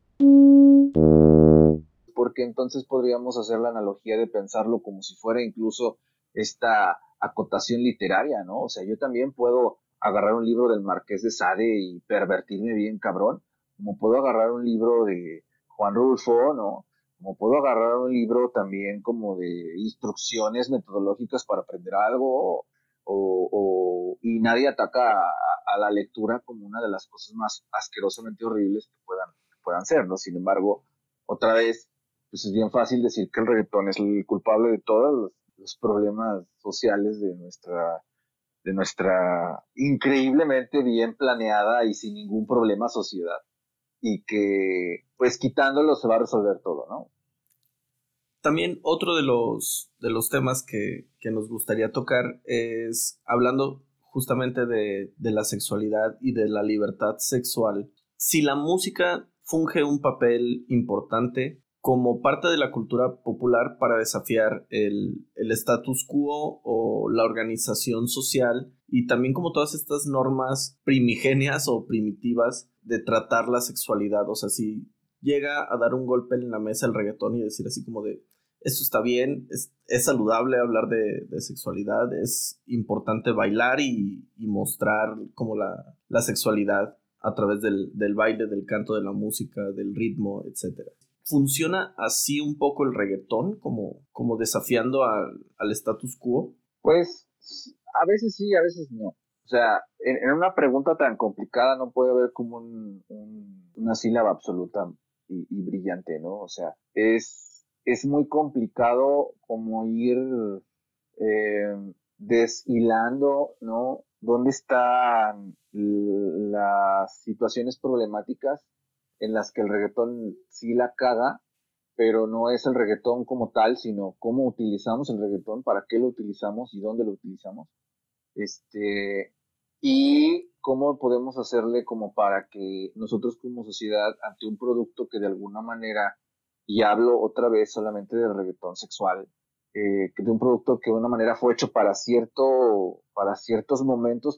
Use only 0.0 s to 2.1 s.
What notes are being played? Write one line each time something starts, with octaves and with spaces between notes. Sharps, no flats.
C#4
D#2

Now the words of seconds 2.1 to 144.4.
porque entonces podríamos hacer la analogía de pensarlo como si fuera incluso esta acotación literaria, ¿no? O sea, yo también puedo agarrar un libro del Marqués de Sade y pervertirme bien cabrón, como puedo agarrar un libro de Juan Rulfo, ¿no? Como puedo agarrar un libro también como de instrucciones metodológicas para aprender algo, o, y nadie ataca a, la lectura como una de las cosas más asquerosamente horribles que puedan, puedan ser, ¿no? Sin embargo, otra vez, pues es bien fácil decir que el reggaetón es el culpable de todos los, problemas sociales de nuestra, de nuestra increíblemente bien planeada y sin ningún problema sociedad. Y que, pues quitándolo se va a resolver todo, ¿no? También otro de los, de los temas que, nos gustaría tocar es hablando justamente de, la sexualidad y de la libertad sexual. Si la música funge un papel importante como parte de la cultura popular para desafiar el, el status quo o la organización social y también como todas estas normas primigenias o primitivas de tratar la sexualidad. O sea, si llega a dar un golpe en la mesa el reggaetón y decir así como de, esto está bien, es, saludable hablar de, sexualidad, es importante bailar y, mostrar como la, sexualidad a través del, baile, del canto, de la música, del ritmo, etc. ¿Funciona así un poco el reggaetón, como, como desafiando al, status quo? Pues a veces sí, a veces no. O sea, en, una pregunta tan complicada no puede haber como una sílaba absoluta y, brillante, ¿no? O sea, es es muy complicado como ir eh, deshilando, ¿no? ¿Dónde están las situaciones problemáticas en las que el reggaetón sí la caga, pero no es el reggaetón como tal, sino cómo utilizamos el reggaetón, para qué lo utilizamos y dónde lo utilizamos? Este, y cómo podemos hacerle como para que nosotros como sociedad, ante un producto que de alguna manera y hablo otra vez solamente del reggaetón sexual, eh, de un producto que de una manera fue hecho para cierto, para ciertos momentos,